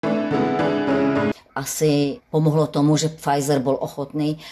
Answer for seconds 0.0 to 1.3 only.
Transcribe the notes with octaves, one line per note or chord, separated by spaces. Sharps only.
E3 A3 D4
D3 G#3 B3 E4
E3 G#3 D4
C#3 G#3 C#4 E4
A2 G#3 D4